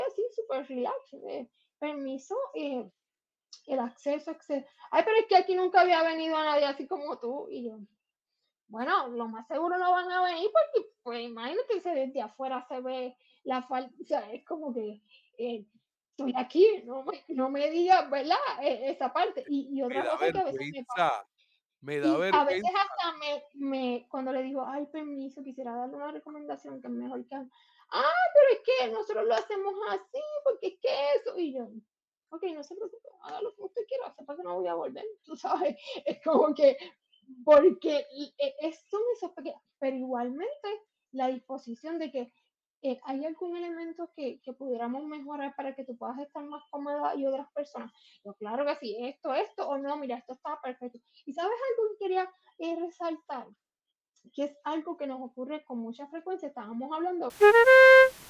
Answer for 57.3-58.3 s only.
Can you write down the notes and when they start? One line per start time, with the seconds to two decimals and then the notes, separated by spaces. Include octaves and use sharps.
57.41 G#4
57.53 A#4
57.65 C5